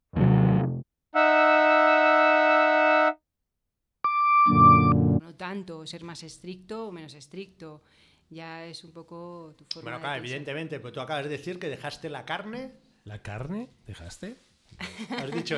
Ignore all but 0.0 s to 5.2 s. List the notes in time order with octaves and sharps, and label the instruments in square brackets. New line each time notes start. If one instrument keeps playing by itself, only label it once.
[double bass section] F1 [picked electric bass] D#2 F#3
[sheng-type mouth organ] D#4 E5 F#5 E6
[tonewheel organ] D6
[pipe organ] F#2 A#2 D3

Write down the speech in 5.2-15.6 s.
no tanto, o ser más estricto o menos estricto. Ya es un poco tu forma Bueno, claro, evidentemente, pero tú acabas de decir que dejaste la carne. ¿La carne? ¿Dejaste? ¿Has dicho